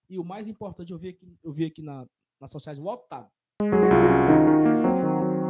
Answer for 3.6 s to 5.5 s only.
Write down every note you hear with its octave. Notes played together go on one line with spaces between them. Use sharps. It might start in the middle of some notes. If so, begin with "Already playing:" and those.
Already playing: G#3
F#3 G#4
F#4
C2 F4
F#4
C#4
D#3 D#4
D#3
A#3
F#3 C4
D#3
F#3